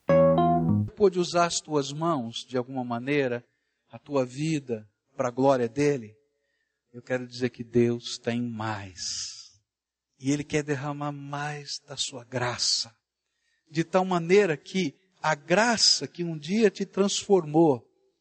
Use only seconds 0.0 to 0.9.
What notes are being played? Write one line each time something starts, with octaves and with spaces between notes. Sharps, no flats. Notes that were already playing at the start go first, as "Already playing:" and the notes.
E2 C#5
F4
G#2